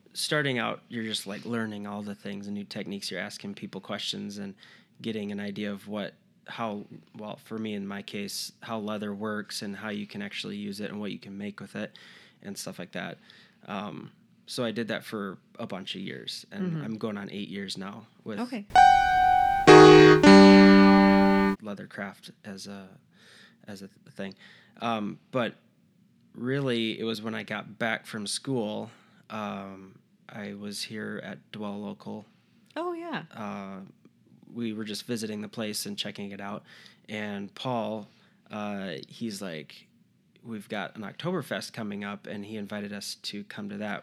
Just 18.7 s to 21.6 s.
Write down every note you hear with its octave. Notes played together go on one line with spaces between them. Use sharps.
F#5 G5
D#3 F#4 G#4
G3 D4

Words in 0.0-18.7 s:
starting out, you're just like learning all the things and new techniques. You're asking people questions and getting an idea of what, how, well, for me in my case, how leather works and how you can actually use it and what you can make with it and stuff like that. Um, so I did that for a bunch of years, and I'm going on eight years now with Okay.